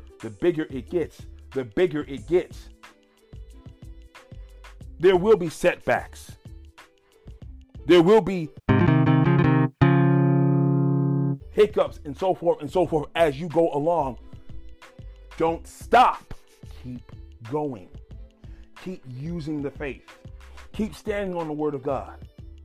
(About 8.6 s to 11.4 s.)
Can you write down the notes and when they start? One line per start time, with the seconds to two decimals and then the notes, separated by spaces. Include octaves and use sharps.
8.69 G#2 C3
8.81 F3
8.88 C3 D#3
9.06 C3 D#3
9.25 C#3 F3
9.39 F3
9.44 C3 D#3
9.81 C#3 F3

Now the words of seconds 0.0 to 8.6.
The bigger it gets. The bigger it gets. There will be setbacks. There will be